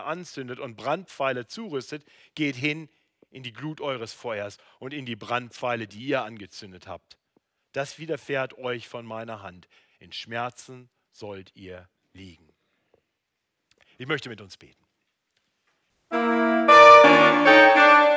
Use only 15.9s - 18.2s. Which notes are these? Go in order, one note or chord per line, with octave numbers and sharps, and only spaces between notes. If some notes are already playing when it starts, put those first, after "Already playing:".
A#3 E4
A#4 B4 D5
D#3 A#3 C#4 D4 F4
D#4 A4 C#5 G5
D4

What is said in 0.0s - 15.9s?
anzündet und Brandpfeile zurüstet, geht hin in die Glut eures Feuers und in die Brandpfeile, die ihr angezündet habt. Das widerfährt euch von meiner Hand. In Schmerzen sollt ihr liegen. Ich möchte mit uns beten.